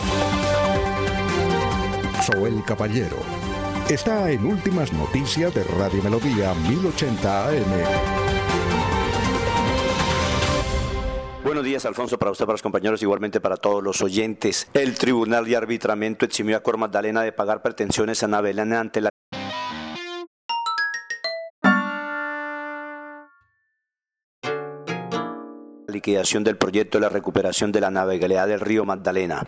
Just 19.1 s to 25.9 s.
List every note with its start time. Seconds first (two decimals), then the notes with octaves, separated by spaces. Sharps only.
19.33 G2 C4
19.49 D#5 B5
19.70 D#2
19.95 F4
20.49 A#5
20.66 E6
20.78 G#6
20.94 A#6
21.10 A#6
21.24 E5
21.64 G3 G#3 B3 D4 C#6 F6 A6
24.43 D3 C#4 D4 F#4 C5
24.87 B2 F3 G#4 A#4 G#5
25.12 A#3 C#4 D4 E4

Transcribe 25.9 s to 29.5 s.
liquidación del proyecto de la recuperación de la navegabilidad del río Magdalena.